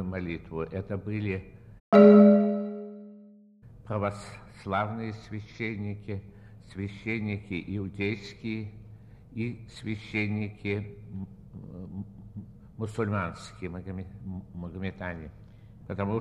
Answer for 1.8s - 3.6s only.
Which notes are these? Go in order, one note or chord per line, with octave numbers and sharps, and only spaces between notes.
G#3 G#4 D5